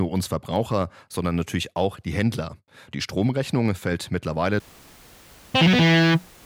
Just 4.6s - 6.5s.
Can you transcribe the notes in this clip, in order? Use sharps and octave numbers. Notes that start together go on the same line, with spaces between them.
C4
E3
F#3
B3
E3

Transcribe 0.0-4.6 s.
nur uns Verbraucher, sondern natürlich auch die Händler. Die Stromrechnung fällt mittlerweile